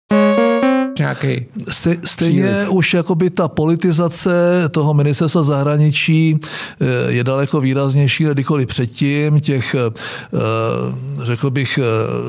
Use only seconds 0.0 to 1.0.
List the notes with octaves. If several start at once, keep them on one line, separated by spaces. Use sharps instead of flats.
G#3 C#5
A#3
C4